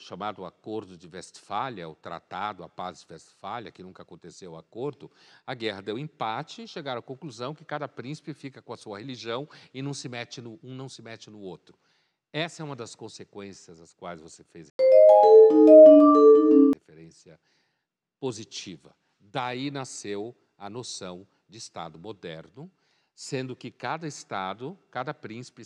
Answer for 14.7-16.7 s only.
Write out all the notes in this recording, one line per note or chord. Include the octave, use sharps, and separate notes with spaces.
C5
D#5
G#5
A4
D#4
D#5
D4
D6
A4
D#4
C#4